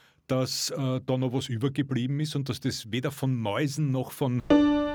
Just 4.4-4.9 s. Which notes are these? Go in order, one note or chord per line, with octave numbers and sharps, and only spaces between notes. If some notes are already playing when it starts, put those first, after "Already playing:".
D4